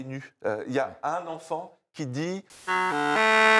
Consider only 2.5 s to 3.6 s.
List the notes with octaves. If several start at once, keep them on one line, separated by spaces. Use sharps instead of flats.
F#3
D3
A3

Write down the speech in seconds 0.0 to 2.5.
nu. Euh, Il y a un enfant qui dit,